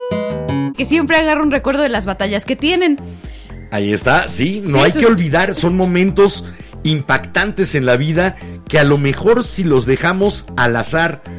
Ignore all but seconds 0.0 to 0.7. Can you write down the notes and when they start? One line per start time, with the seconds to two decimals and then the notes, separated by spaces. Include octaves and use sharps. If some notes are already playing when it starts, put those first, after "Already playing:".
Already playing: B4
0.11 G#3
0.30 D#2
0.48 C#3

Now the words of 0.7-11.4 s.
que siempre agarra un recuerdo de las batallas que tienen. Ahí está, sí, no Sí, hay eso que olvidar, son momentos impactantes en la vida que a lo mejor si los dejamos al azar